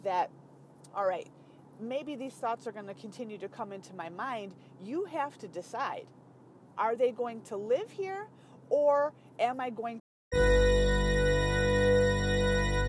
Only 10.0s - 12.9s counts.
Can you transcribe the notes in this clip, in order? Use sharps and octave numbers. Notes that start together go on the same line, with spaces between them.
G1 B4 A#6